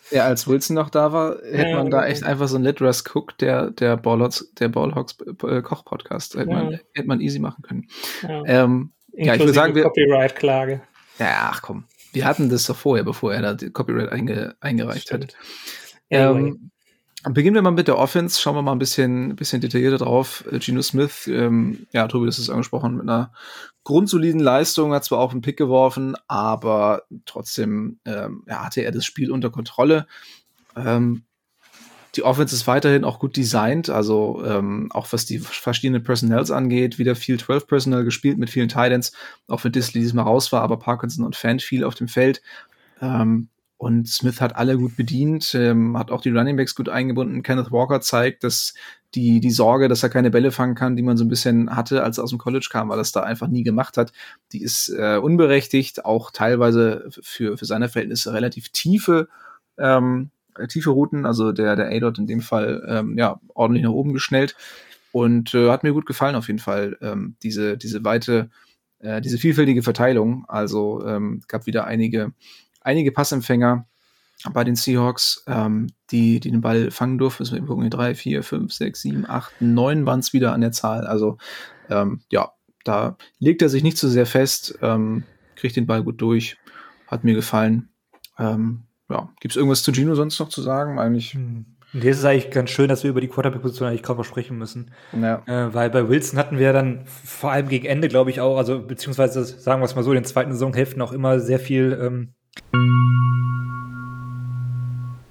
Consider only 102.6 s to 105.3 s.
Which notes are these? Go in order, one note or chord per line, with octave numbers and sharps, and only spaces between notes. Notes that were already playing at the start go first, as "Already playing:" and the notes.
B2 C#6 F6